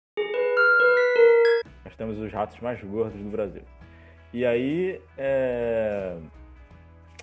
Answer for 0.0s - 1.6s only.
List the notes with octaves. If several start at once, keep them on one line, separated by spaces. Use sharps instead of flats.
G#4
B4
F6
B4
B6
A#4
G#6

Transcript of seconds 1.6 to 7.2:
nós temos os ratos mais gordos do Brasil. E aí, é...